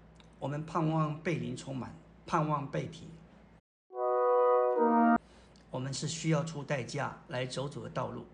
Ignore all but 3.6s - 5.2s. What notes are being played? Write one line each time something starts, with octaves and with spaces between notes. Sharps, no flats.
F#4 B4 D#5
A#3 D#4 A#4